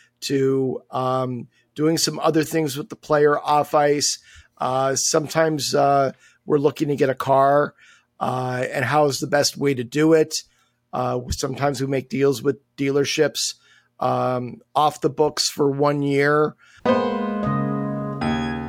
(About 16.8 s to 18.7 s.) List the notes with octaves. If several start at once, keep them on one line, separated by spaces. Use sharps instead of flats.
G#3 A#3 B3 C5
C#3 D#5
D#2 G#6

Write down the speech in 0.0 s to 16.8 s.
to um, doing some other things with the player off ice. Uh, sometimes uh, we're looking to get a car, uh, and how is the best way to do it? Uh, sometimes we make deals with dealerships um, off the books for one year.